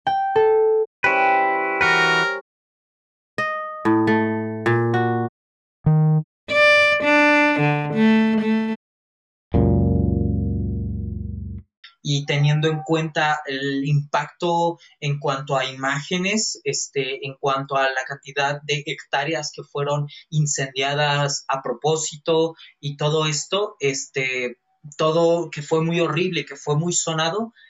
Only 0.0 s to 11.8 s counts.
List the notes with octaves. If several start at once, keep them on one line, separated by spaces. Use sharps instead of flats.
G5
A4
G3 C#4 E4 B4 C5
E3 F#4 A#4 B4
D#5
A2
A3
A#2
F#4
D#3
D5
D4
D3
A3
A3
C#2 F#2 A#2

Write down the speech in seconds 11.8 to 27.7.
Y teniendo en cuenta el impacto en cuanto a imágenes, este, en cuanto a la cantidad de hectáreas que fueron incendiadas a propósito y todo esto, este, todo que fue muy horrible, que fue muy sonado,